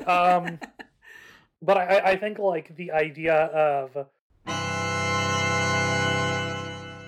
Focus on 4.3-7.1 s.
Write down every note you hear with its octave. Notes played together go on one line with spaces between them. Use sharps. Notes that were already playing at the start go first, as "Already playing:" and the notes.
G2 C3 E3 C6 E6 F#6